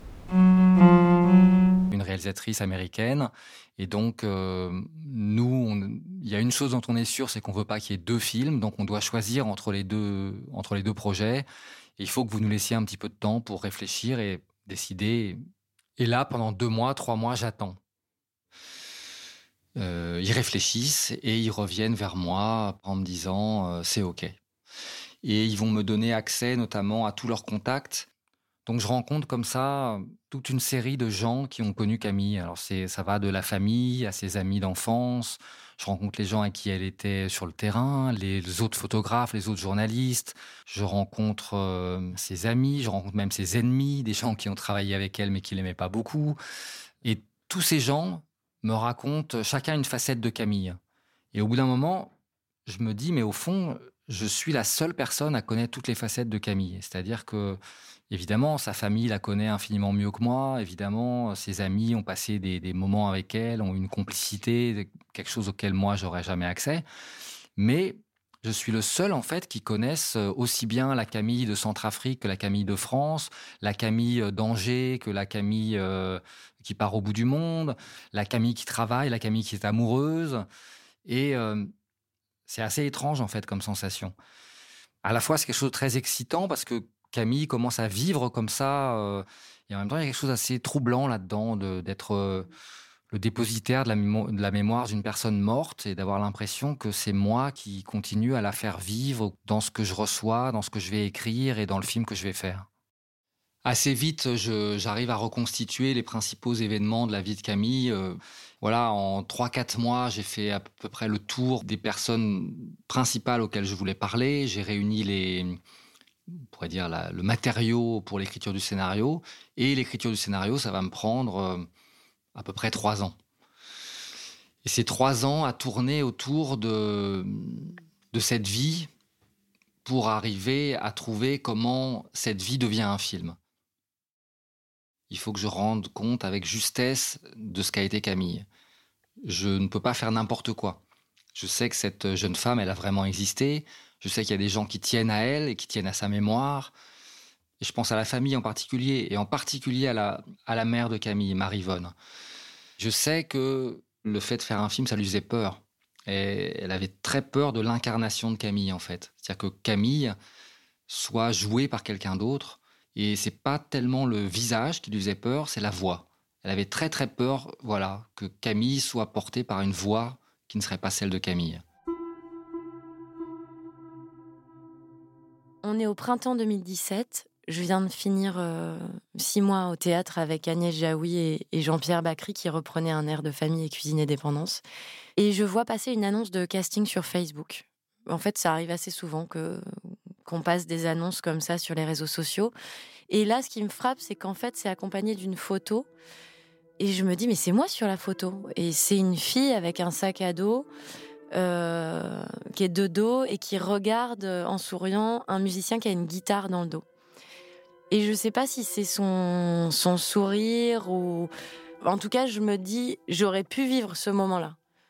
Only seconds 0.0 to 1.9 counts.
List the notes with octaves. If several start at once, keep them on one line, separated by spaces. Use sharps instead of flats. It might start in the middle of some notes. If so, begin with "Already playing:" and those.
F#3
F3
F#3